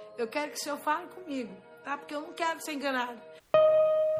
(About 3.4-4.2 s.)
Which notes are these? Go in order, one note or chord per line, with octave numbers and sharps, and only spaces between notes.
D#5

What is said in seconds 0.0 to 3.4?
Eu quero que o Senhor fale comigo, tá? Porque eu não quero ser enganada.